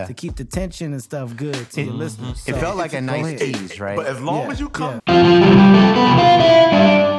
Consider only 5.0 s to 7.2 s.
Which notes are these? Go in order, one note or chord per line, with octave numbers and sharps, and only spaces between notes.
F2 F3 F4
F3 F4
C3 F3 G3 G4
G3 G4
F2 A3 A4
B3 B4
C3 F3
F4 F5
B2 E4 E5
G3 D4 D5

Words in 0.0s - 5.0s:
to keep the tension and stuff good to your mm-hmm. listeners. It So- felt like a Go nice tease, right? But as long Yeah, as you come yeah.